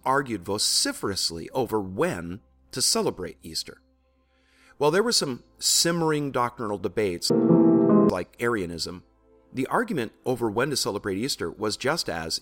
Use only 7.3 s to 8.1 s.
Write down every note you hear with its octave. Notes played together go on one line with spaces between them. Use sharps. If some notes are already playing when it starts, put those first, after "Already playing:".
Already playing: C3 E3 A3 A#3
C3 E3
G#3